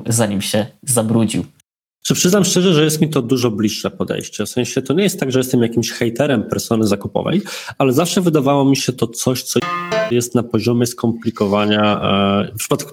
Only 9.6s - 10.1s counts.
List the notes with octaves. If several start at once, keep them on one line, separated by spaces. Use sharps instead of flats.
F3
A3